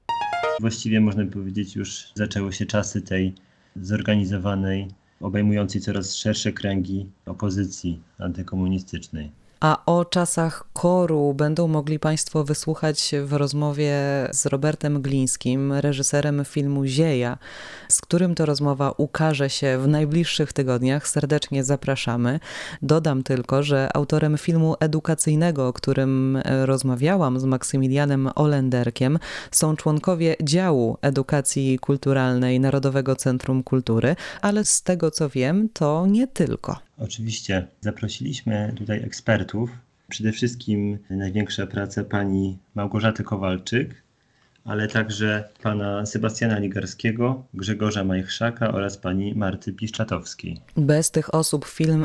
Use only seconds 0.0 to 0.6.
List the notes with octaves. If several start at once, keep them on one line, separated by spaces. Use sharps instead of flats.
A#5
G#5
F5
A#4 D#5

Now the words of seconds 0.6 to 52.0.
właściwie można powiedzieć już zaczęły się czasy tej zorganizowanej obejmującej coraz szersze kręgi opozycji antykomunistycznej. A o czasach koru będą mogli Państwo wysłuchać w rozmowie z Robertem Glińskim, reżyserem filmu Zieja, z którym to rozmowa ukaże się w najbliższych tygodniach. Serdecznie zapraszamy. Dodam tylko, że autorem filmu edukacyjnego, o którym rozmawiałam z Maksymilianem Olenderkiem, są członkowie działu edukacji kulturalnej Narodowego Centrum Kultury, ale z tego co wiem, to nie tylko. Oczywiście zaprosiliśmy tutaj ekspertów. Przede wszystkim największa praca pani Małgorzaty Kowalczyk, ale także pana Sebastiana Ligarskiego, Grzegorza Majchrzaka oraz pani Marty Piszczatowskiej. Bez tych osób film